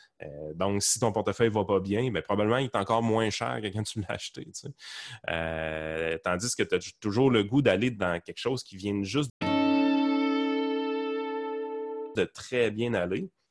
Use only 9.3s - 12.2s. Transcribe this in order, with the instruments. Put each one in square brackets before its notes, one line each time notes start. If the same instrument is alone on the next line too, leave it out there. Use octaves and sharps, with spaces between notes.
[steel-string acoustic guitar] C#4 D#4 [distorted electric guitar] A4